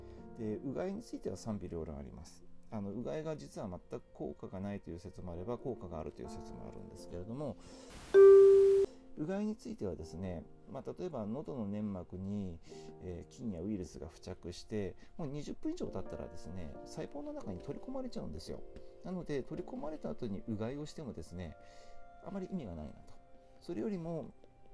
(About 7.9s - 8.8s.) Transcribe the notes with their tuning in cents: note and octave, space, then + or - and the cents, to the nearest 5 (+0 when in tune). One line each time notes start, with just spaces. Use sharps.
G4 +0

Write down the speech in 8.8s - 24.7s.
うがいについてはですね、まあ、例えば喉の粘膜に、えー、菌やウイルスが付着してもう20分以上経ったらですね細胞の中に取り込まれちゃうんですよ。なので取り込まれた後にうがいをしてもですねあまり意味がないなと。それよりも